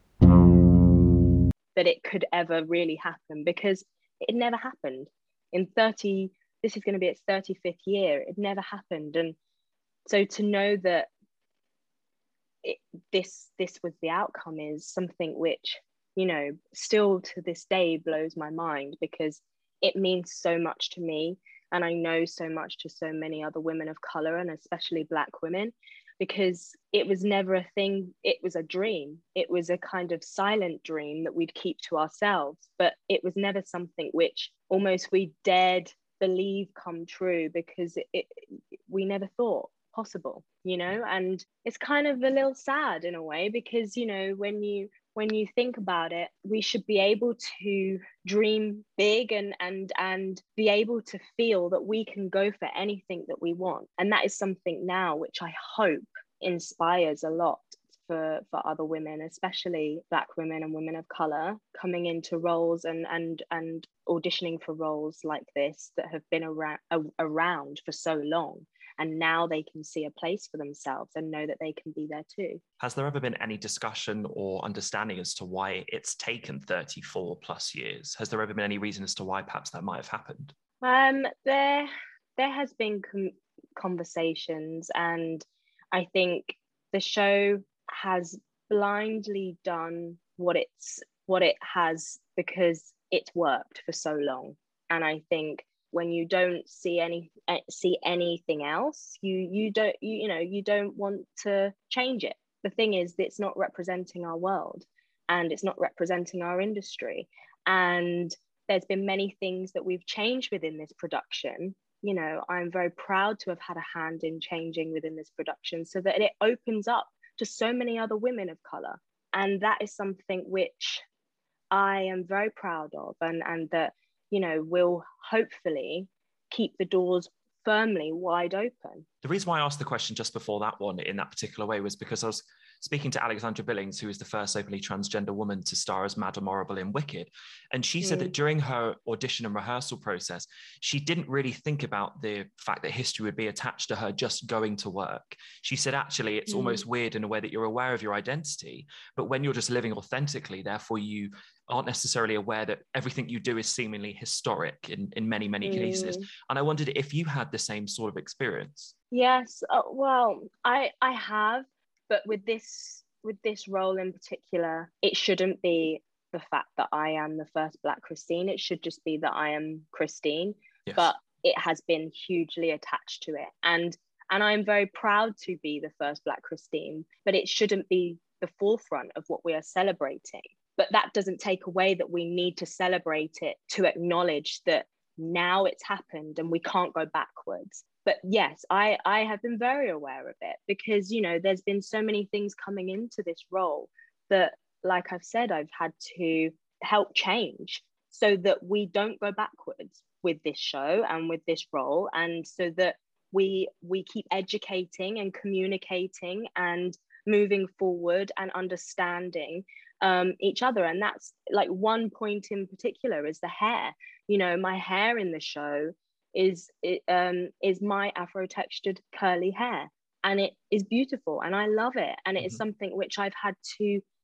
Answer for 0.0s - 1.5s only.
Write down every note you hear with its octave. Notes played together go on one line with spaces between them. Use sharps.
B1 F2 F3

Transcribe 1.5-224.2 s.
that it could ever really happen. Because it never happened. In 30, this is going to be its 35th year, it never happened. And so to know that it, this this was the outcome is something which, you know, still to this day blows my mind because it means so much to me and i know so much to so many other women of color and especially black women because it was never a thing it was a dream. It was a kind of silent dream that we'd keep to ourselves but it was never something which almost we dared believe come true because it, it we never thought possible you know? And it's kind of a little sad in a way because you know when you when you think about it, we should be able to dream big and and and be able to feel that we can go for anything that we want. And that is something now which I hope inspires a lot for for other women especially black women and women of color coming into roles and and and auditioning for roles like this that have been around around for so long and now they can see a place for themselves and know that they can be there too. Has there ever been any discussion or understanding as to why it's taken 34 plus years? Has there ever been any reason as to why perhaps that might have happened? Um there there has been com- conversations and i think the show has blindly done what it's what it has because it's worked for so long. And i think when you don't see any eh, see anything else you you don't you, you know you don't want to change it. The thing is it's not representing our world and it's not representing our industry. And there's been many things that we've changed within this production. You know i'm very proud to have had a hand in changing within this production so that it opens up to so many other women of color. And that is something which i am very proud of and and that you know will hopefully keep the doors firmly wide open. The reason why i asked the question just before that one in that particular way was because i was speaking to Alexandra Billings, who is the first openly transgender woman to star as Madame Morrible in Wicked. And she mm. said that mm. during her audition and rehearsal process, she didn't really think about the fact that history would be attached to her just going to work. She said, actually, it's mm. almost weird in a way that you're aware of your identity, but when you're just living authentically, therefore you aren't necessarily aware that everything you do is seemingly historic in, in many, many mm. cases. And I wondered if you had the same sort of experience. Yes, uh, well, I I have but with this with this role in particular it shouldn't be the fact that i am the first black christine. It should just be that i am christine. Yes. but it has been hugely attached to it. And and i'm very proud to be the first black christine but it shouldn't be the forefront of what we are celebrating. But that doesn't take away that we need to celebrate it to acknowledge that now it's happened and we can't go backwards but yes i i have been very aware of it because you know there's been so many things coming into this role that like i've said i've had to help change so that we don't go backwards with this show and with this role and so that we we keep educating and communicating and moving forward and understanding um, each other. And that's like one point in particular is the hair. You know my hair in the show is um, is my afro textured curly hair. And it is beautiful and i love it. And it mm-hmm. is something which i've had to